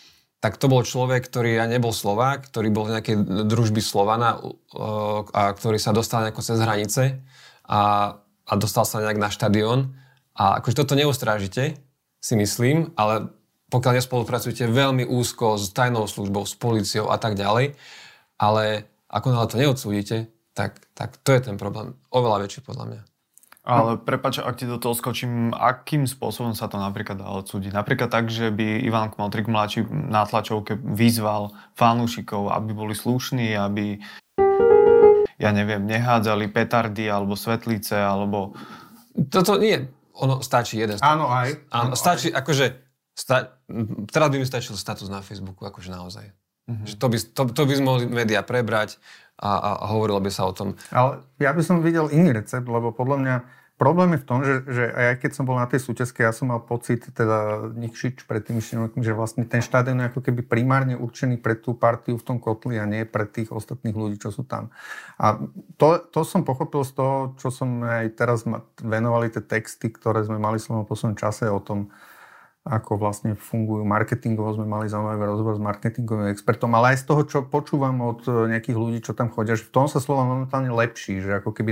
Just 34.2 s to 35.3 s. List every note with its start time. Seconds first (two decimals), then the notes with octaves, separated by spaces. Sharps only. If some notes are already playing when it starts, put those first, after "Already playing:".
34.38 G4
34.60 A#4
34.70 G#4
34.86 A#4
35.02 G#4